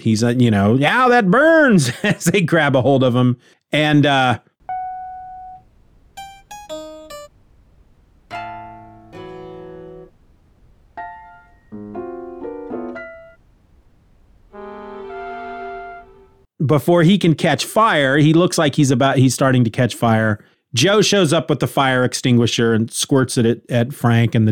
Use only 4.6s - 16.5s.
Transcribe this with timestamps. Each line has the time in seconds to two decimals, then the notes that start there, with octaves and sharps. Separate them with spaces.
4.69 F#5
6.17 G5
6.51 G#5
6.70 D#4
7.10 D5
8.31 A2 F5 A5
9.13 E3 F#3 B4
10.97 F5 A5 A#6
11.72 G#2
11.94 C4 F4 F#4
12.41 D4 F#4 A#4 B4
12.70 B3 E4 F4 A4 C#5
12.95 E5 F6 B6
14.54 G#3 B3 G4 A4
15.11 F5